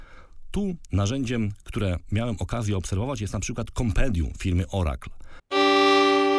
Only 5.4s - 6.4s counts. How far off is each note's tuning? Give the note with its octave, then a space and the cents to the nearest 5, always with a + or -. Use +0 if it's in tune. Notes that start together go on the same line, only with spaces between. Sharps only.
D4 -30 G4 +0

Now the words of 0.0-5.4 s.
tu narzędziem, które miałem okazję obserwować jest np. Compendium firmy Oracle.